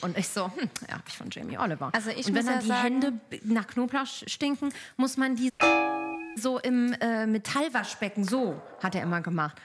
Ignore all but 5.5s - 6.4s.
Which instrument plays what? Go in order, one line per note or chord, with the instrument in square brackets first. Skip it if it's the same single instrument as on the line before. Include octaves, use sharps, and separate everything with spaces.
[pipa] C#3 D5 [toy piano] E4 F#5 E6 [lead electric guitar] G#5